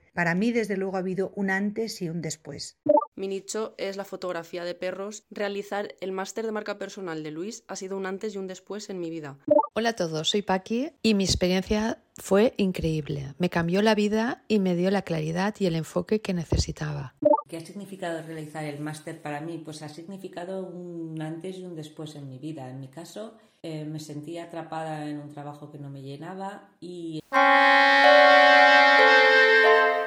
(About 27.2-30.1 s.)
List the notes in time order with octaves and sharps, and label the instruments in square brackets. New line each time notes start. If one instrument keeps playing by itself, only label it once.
[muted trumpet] C4 [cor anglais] C#4 [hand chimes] G5 C6
[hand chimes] D5 [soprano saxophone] F#5
[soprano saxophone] A4 [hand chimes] C5
[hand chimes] D#5 F5 C6